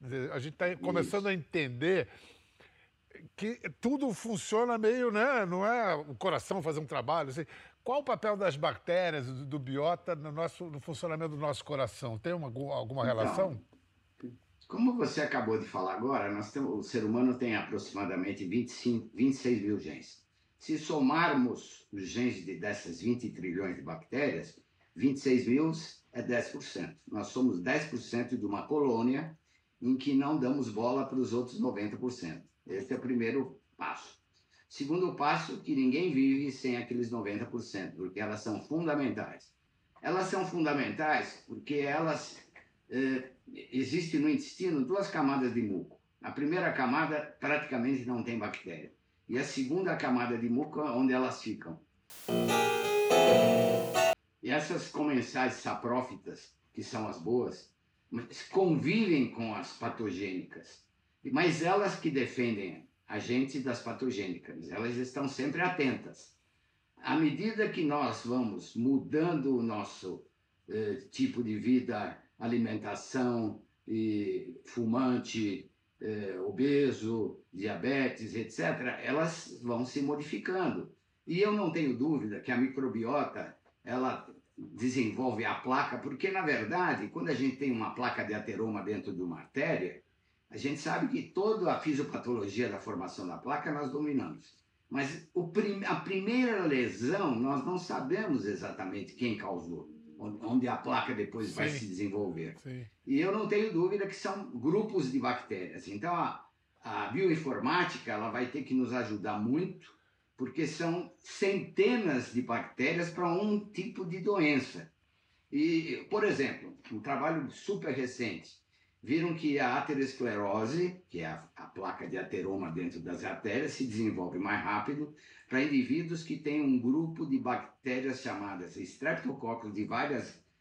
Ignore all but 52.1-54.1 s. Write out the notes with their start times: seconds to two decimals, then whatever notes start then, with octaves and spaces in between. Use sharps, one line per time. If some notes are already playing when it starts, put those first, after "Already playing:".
52.29 A#1
52.48 D4 G4 G#4 A#4 G5
52.84 G#4
53.10 E3 B3 C4 F4 G#4 A4
53.27 B1 A#2 E3 C4
53.94 D#4 F#4 E5 A5 A#5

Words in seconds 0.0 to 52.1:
A gente está começando a entender que tudo funciona meio, né? Não é o coração fazer um trabalho. Assim. Qual o papel das bactérias, do, do biota, no, nosso, no funcionamento do nosso coração? Tem uma, alguma Então, relação? Como você acabou de falar agora, nós temos, o ser humano tem aproximadamente 25, 26 mil genes. Se somarmos os genes de, dessas 20 trilhões de bactérias, 26 mil é 10%. Nós somos 10% de uma colônia em que não damos bola para os outros 90%. Esse é o primeiro passo. Segundo passo, que ninguém vive sem aqueles 90%, porque elas são fundamentais. Elas são fundamentais porque elas eh, existe no intestino duas camadas de muco. A primeira camada praticamente não tem bactéria. E a segunda camada de muco é onde elas ficam.